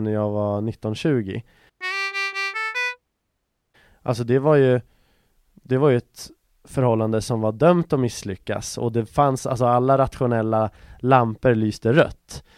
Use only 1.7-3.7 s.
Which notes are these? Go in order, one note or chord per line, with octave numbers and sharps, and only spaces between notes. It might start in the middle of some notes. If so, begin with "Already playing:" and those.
F#4
G4
G4
G4
A4
B4